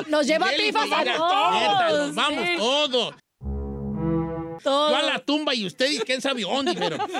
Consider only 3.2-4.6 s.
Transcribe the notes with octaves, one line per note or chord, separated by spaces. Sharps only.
C#2
E3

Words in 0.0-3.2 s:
Nos lleva a Mira, todos, neta, nos vamos sí. todos.